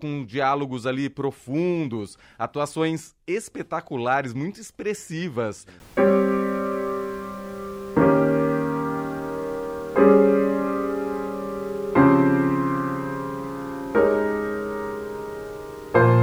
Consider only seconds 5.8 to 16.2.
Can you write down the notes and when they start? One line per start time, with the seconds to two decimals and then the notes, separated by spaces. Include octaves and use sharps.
5.97 G3 C4 G4 C#5
7.97 D#3 A#3 C#4 G4
9.96 G3 C#4 G#4 C5
11.95 C#3 F3 C4 G4 C5
13.95 G#3 D#4 G4 A#4 C#5
15.94 A#2 F3 A#3 F4 C5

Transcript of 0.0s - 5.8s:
com diálogos ali profundos, atuações espetaculares, muito expressivas